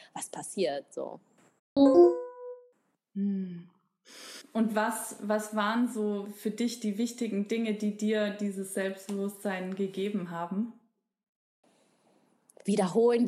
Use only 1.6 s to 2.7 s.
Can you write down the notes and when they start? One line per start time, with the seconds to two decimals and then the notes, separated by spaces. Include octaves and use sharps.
1.77 C#4
1.85 C5
1.94 F4
2.03 B4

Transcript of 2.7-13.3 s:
Mhm. Und was, was waren so für dich die wichtigen Dinge, die dir dieses Selbstbewusstsein gegeben haben? Wiederholen,